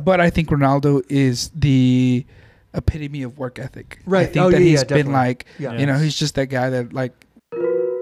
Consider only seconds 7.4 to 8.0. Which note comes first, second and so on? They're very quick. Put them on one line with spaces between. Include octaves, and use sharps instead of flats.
A#4 F4 B4 F#4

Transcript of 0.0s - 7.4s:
but i think ronaldo is the epitome of work ethic Right. i think Oh, that yeah, he's yeah, been definitely. like Yeah. you know he's just that guy that like